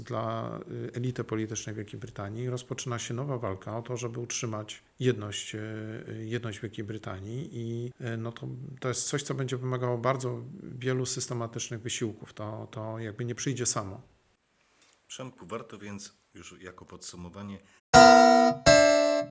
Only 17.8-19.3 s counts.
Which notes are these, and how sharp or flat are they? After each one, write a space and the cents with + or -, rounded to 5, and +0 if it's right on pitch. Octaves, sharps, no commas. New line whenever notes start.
B3 +0 E4 +45 A#4 +0
D4 +0 C5 +35 E5 +0